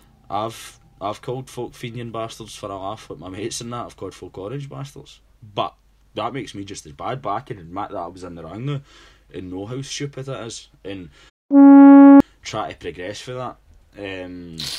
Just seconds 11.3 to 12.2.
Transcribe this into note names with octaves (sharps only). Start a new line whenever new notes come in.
C#4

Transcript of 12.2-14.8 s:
try to progress for that. Um,